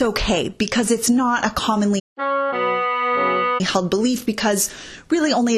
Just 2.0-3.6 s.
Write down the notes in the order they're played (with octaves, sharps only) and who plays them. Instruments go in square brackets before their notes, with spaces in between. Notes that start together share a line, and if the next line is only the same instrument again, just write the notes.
[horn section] C#4
B2 F#3 B3
F#2 C#3 F#3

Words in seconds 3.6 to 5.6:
held belief because really only